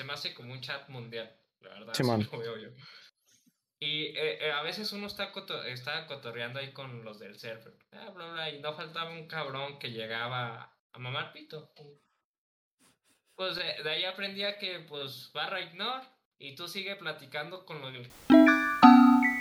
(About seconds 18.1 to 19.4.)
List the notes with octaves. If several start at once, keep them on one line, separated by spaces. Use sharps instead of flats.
C4 D#4 E5
D6 F#6 G#6 A6 D7
B3 C#4 F#5 A5 D#6 E6
B6 C#7